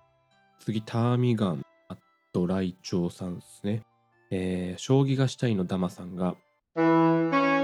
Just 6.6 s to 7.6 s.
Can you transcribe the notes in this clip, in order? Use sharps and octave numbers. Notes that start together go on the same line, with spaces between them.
E3
C#4